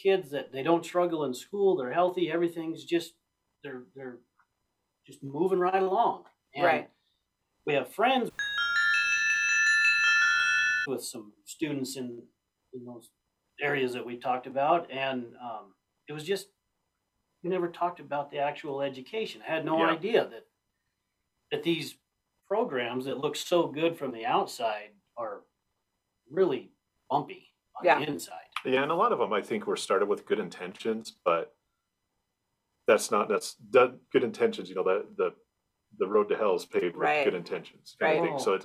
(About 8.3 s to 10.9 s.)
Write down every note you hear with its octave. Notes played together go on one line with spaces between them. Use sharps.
G#6
F6
A6
E7
E7
E7
A6
A6
E7
F6
F#6
F#6
F#6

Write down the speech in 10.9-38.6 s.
with some students in in those areas that we talked about, and um, it was just we never talked about the actual education. I had no Yeah. idea that that these programs that look so good from the outside are really bumpy on Yeah. the inside. Yeah, and a lot of them I think were started with good intentions, but that's not that's that good intentions. You know, the the the road to hell is paved with Right. good intentions, kind of thing. So it's,